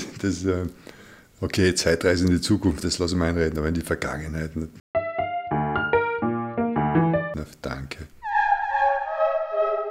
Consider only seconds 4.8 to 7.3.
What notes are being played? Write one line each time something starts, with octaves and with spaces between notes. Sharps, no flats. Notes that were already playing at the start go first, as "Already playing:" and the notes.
E5
F5
D2
F6
A#4
A#2
A#3
D2
E3
D5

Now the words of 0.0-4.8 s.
das, okay, Zeitreise in die Zukunft, das lasse ich mal einreden, aber in die Vergangenheit, nicht,